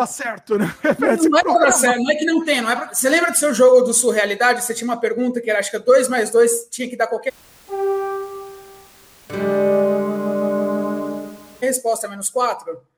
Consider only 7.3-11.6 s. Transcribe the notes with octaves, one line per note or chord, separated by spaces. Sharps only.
G4
D3 G3 G#3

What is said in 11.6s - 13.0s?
resposta menos 4?